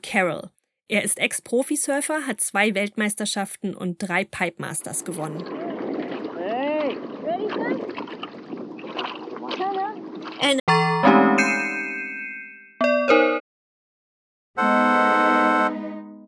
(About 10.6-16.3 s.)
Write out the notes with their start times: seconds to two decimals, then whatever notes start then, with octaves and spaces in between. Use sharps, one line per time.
10.68 E3 A4 A#5 C#6 A6
11.03 G#3 A3 C4 C#4 D#4 G4
11.38 G6 C7 C#7 D#7 E7
12.81 B3 D5
13.08 D#4 A#4 C5 C#5
14.57 G#3 B3 D#4 A4 C5 F#5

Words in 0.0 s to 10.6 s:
Carroll. Er ist Ex-Profisurfer, hat zwei Weltmeisterschaften und drei Pipe Masters gewonnen. And